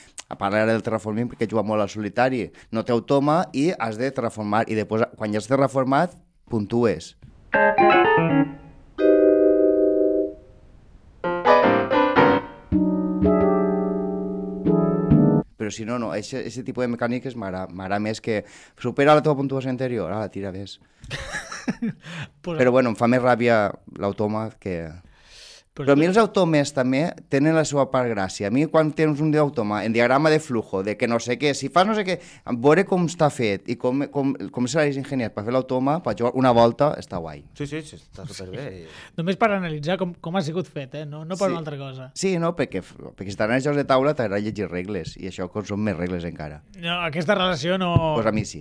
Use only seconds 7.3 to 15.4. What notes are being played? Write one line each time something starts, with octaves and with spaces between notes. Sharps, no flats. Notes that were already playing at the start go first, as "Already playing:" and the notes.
G#3 C#5 A5 G6
G#3 F4 G5
F4 C#5 F#5 G#5 E6
G#4 A4 A#5
E3
D#3 C#4
D#4 F#4 G4 B4 C5 D#5
F3
B3 G#4 B4 D5 D#5
A2 G3 A#3 C4 D4
C4 D4 B4
G#1 G2 C#3 B3 A#4
F#3 D4 D#4
F#3 D4 G#4 E5
G4
E3 F#3 D4 E4 G#4 A4
D3 D#3 G#3 A#3 B3 D4